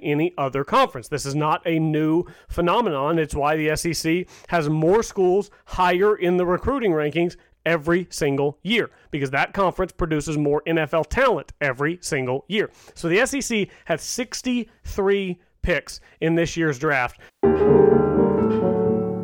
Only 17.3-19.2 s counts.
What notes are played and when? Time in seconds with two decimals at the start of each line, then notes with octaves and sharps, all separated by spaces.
17.43 D#2 G4
17.60 G#4
17.67 D3 G3 A#3
17.75 G4
17.91 D#2
18.15 D3 G3 A#3
18.38 A2 A4
18.62 F#3 A3
18.86 A2